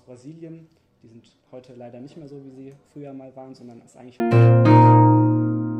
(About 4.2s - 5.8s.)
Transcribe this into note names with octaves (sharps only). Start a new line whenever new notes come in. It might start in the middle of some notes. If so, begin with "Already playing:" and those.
Already playing: A#3 F4
A#2 C4
A#2 A#3 D#4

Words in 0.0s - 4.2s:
Brasilien, die sind heute leider nicht mehr so, wie sie früher mal waren, sondern ist eigentlich